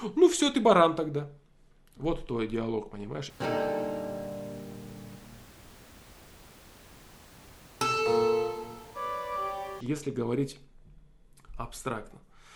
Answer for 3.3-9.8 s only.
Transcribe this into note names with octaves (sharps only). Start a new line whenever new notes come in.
A#2 D3 G3 A#3 D#4 A4
A4
A#2
B4 C#5 D5 D6
G4